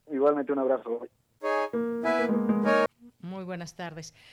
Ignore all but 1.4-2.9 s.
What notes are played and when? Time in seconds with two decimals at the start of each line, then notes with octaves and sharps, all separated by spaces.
1.43 D#4 G#4 C#5 G#5
1.73 A#3
2.03 B3 E4 B4 E5 G#5
2.19 A#3
2.29 G#3
2.33 A#3
2.49 G#3
2.63 A#3 D#4 A#4 C#5 G#5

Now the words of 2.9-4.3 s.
Muy buenas tardes.